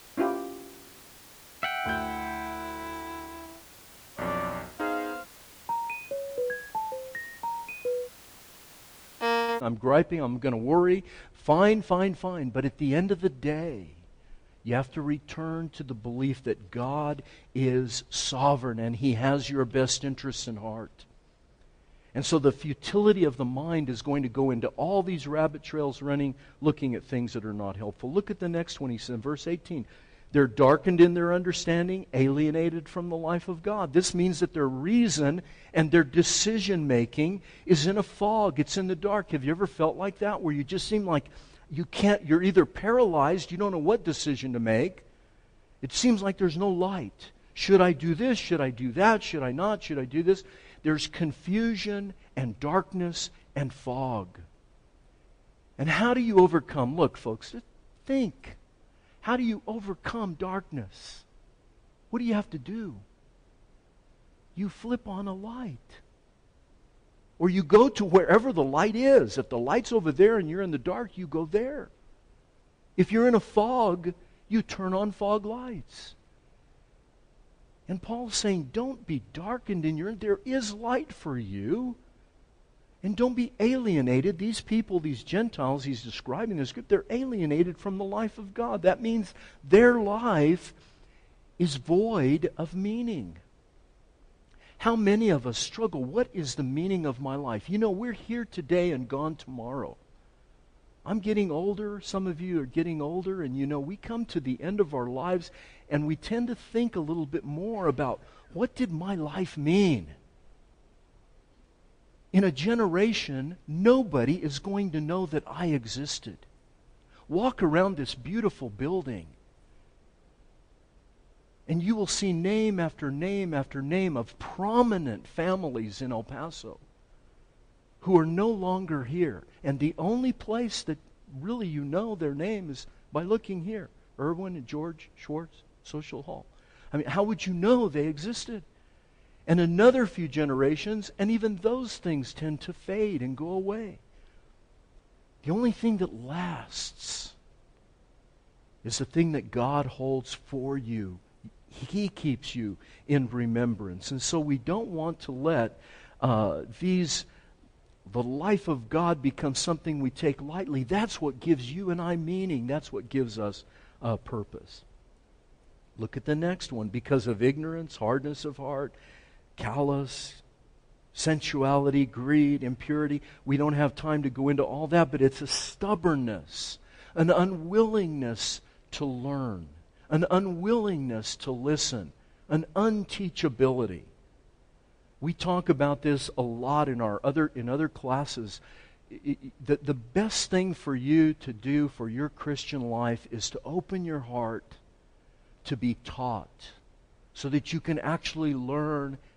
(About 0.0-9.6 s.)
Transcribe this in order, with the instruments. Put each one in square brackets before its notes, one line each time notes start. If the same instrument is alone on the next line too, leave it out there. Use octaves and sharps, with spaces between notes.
[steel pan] C#4 E4 F4 G4
[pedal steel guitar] E5 F#5 G5
[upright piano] D2 G6 [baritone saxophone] E4
[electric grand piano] B1 F2 [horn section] D4 C#5 D5
[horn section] B3 C5 F5 [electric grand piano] D#4 G#4
[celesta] A#5
D#7
C#5
B4
G#6
A5
C5
A#6
A#5
D#7
B4
[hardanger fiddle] A#3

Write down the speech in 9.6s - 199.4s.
I'm griping. I'm going to worry. Fine, fine, fine. But at the end of the day, you have to return to the belief that God is sovereign and He has your best interests in heart. And so the futility of the mind is going to go into all these rabbit trails running, looking at things that are not helpful. Look at the next one. He said, verse 18 They're darkened in their understanding, alienated from the life of God. This means that their reason and their decision making is in a fog. It's in the dark. Have you ever felt like that where you just seem like you can't, you're either paralyzed, you don't know what decision to make. It seems like there's no light. Should I do this? Should I do that? Should I not? Should I do this? There's confusion and darkness and fog. And how do you overcome? Look, folks, think. How do you overcome darkness? What do you have to do? You flip on a light. Or you go to wherever the light is. If the light's over there and you're in the dark, you go there. If you're in a fog, you turn on fog lights. And Paul's saying, don't be darkened in your there is light for you. And don't be alienated. These people, these Gentiles he's describing in the script, they're alienated from the life of God. That means their life is void of meaning. How many of us struggle? What is the meaning of my life? You know, we're here today and gone tomorrow. I'm getting older. Some of you are getting older, and you know, we come to the end of our lives and we tend to think a little bit more about what did my life mean? In a generation, nobody is going to know that I existed. Walk around this beautiful building, and you will see name after name after name of prominent families in El Paso who are no longer here. And the only place that really you know their name is by looking here Irwin and George Schwartz, Social Hall. I mean, how would you know they existed? And another few generations, and even those things tend to fade and go away. The only thing that lasts is the thing that God holds for you. He keeps you in remembrance. And so we don't want to let uh, these, the life of God become something we take lightly. That's what gives you and I meaning. That's what gives us uh, purpose. Look at the next one. Because of ignorance, hardness of heart, callous, sensuality, greed, impurity. We don't have time to go into all that, but it's a stubbornness, an unwillingness to learn, an unwillingness to listen, an unteachability. We talk about this a lot in our other in other classes. The, the best thing for you to do for your Christian life is to open your heart to be taught so that you can actually learn